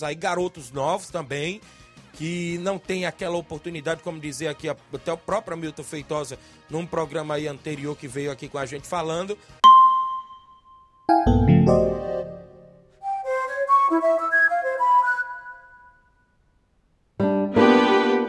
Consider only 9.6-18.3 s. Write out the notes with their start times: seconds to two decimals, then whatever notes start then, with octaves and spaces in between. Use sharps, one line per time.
9.64 C6
11.09 E4 F5 G5 G#5
11.26 A#1 G2 A#3 B3 A4 G5
11.48 C#3 F3 A3
11.67 F#4 G4 C5 D5 D#5
13.03 G5
13.24 C5
13.48 C#5
13.68 C#6
13.89 E4
14.01 E5
14.19 E6
14.32 G#6
14.48 F5
14.64 C5
14.79 B5
15.03 F#6
17.20 G3 D4
17.56 A#3 B3 D4 F4 G4 B4